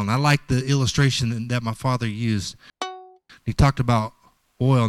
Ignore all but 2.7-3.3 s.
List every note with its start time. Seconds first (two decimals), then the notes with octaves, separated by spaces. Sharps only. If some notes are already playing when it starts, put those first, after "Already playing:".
2.82 F#4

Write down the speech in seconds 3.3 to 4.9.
He talked about oil.